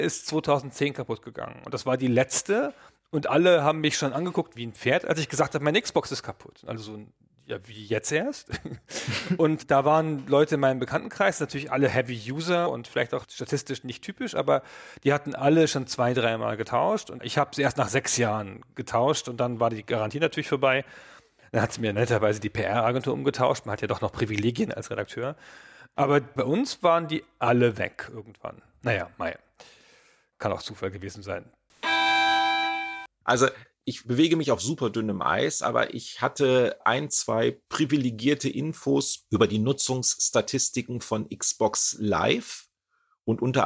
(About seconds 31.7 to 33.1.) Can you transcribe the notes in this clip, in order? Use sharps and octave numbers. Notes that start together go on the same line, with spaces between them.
E4 G5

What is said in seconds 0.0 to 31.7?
ist 2010 kaputt gegangen. Und das war die letzte. Und alle haben mich schon angeguckt wie ein Pferd, als ich gesagt habe, meine Xbox ist kaputt. Also so ein, ja, wie jetzt erst. und da waren Leute in meinem Bekanntenkreis, natürlich alle Heavy User und vielleicht auch statistisch nicht typisch, aber die hatten alle schon zwei, dreimal getauscht. Und ich habe sie erst nach sechs Jahren getauscht und dann war die Garantie natürlich vorbei. Dann hat sie mir netterweise die PR-Agentur umgetauscht. Man hat ja doch noch Privilegien als Redakteur. Aber bei uns waren die alle weg irgendwann. Naja, mei. Kann auch Zufall gewesen sein.